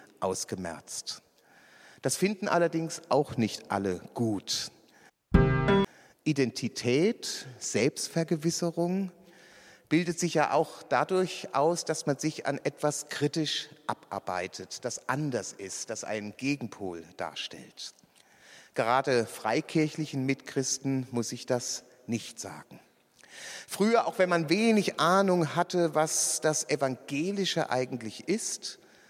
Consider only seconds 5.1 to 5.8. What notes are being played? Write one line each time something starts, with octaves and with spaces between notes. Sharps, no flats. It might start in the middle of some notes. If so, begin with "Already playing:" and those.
C3 D#3
G3